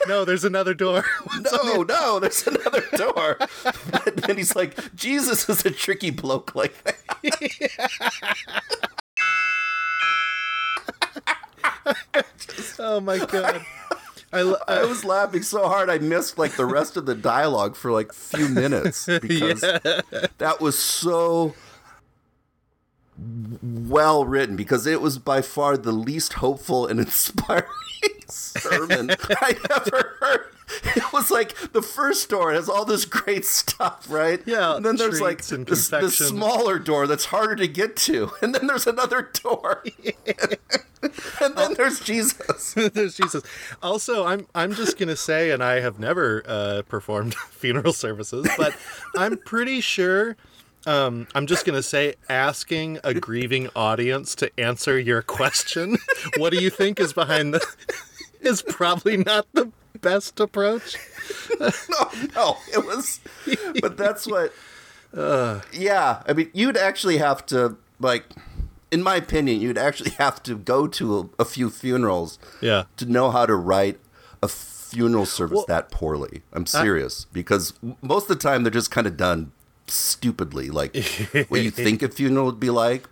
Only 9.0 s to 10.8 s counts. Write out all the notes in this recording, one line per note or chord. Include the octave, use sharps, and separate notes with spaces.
E6 F#6 G#6 C7 C#7 E7
E6 G#6 D7 D#7 G7